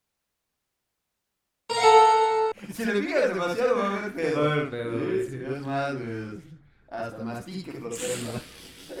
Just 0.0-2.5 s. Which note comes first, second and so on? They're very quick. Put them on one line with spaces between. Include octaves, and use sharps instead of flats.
A#4 A#5 F5 F#5 A4